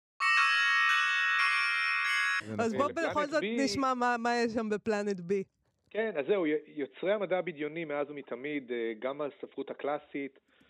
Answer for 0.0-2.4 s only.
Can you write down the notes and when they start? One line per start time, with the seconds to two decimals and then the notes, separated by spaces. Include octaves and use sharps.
0.20 C#6 D6 E6 A#6 C#7 E7
0.37 C#6 E6 F6 G6 G#6 D#7
0.89 F#6 G6 C#7 F#7
1.39 C#6 F6 C7 D7 D#7
2.05 G#6 C7 C#7 F#7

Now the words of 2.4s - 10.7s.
אז נכון. בוא בפלנט בכל זאת נשמע מה- מה יש שם בפלנט בי. כן, אז זהו, יוצרי המדע הבדיוני מאז ומתמיד, אה, גם הספרות הקלאסית